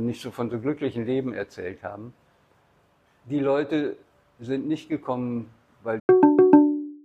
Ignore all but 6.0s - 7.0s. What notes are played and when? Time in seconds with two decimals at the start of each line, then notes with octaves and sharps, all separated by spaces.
6.09 F#4
6.23 D4
6.39 F#4
6.53 D4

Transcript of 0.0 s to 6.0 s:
nicht so von so glücklichen Leben erzählt haben. Die Leute sind nicht gekommen, weil